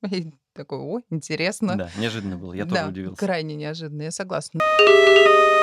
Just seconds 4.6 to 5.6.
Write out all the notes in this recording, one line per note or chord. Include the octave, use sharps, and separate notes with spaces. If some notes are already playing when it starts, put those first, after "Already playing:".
Already playing: D#5
G#4
G4 E5
G4
G#4
D#5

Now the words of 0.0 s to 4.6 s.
И такой, о, интересно. Да, неожиданно было, я тоже удивился. крайне неожиданно, я согласна.